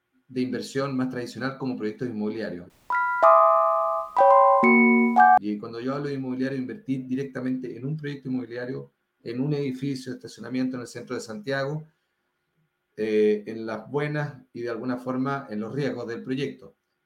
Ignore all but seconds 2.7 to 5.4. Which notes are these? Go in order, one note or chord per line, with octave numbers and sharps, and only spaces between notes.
B5 F6 B6
E5 G#5 C6 D6 D#6
C#5 G5 B5
C6
A#3 F#4 B5 C#7
F#5 G#5 D6 G6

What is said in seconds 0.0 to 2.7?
de inversión más tradicional como proyectos inmobiliarios.